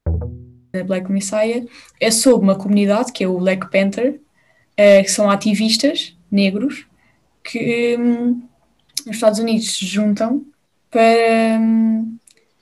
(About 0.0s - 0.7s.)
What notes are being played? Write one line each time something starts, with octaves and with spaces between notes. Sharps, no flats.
E2
A2
B2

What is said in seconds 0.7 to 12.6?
the Black Messiah, é sobre uma comunidade que é o Black Panther, uh, que são ativistas negros que um, nos Estados Unidos se juntam para. Um,